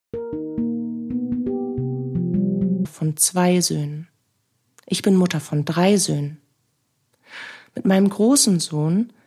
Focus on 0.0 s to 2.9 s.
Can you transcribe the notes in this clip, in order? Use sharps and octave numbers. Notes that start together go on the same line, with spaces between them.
A#4
D#4
A#3
B3
B3
G4
C3
F3
G3
F#3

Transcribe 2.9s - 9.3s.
von zwei Söhnen. Ich bin Mutter von drei Söhnen. Mit meinem großen Sohn,